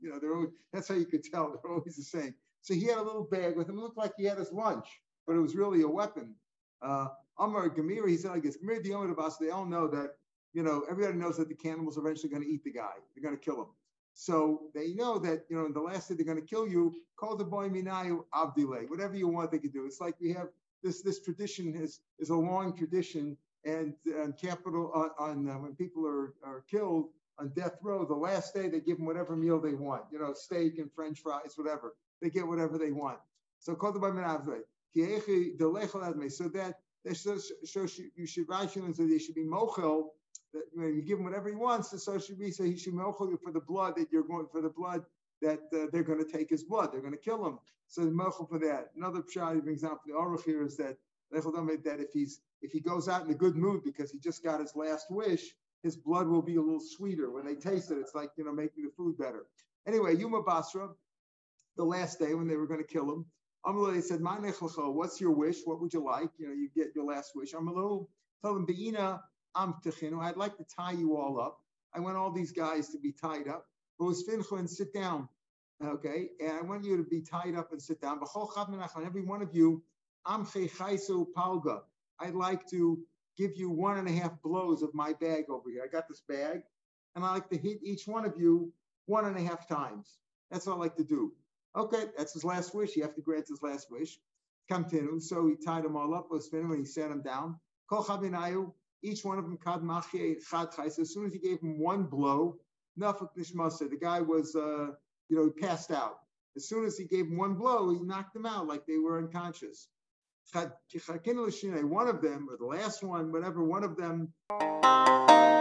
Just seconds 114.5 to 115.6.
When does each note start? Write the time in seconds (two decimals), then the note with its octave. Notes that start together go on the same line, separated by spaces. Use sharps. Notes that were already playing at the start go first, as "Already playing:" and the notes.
Already playing: G#3
114.60 D#3
114.83 C3 C4
115.06 C3
115.28 A#3 D#4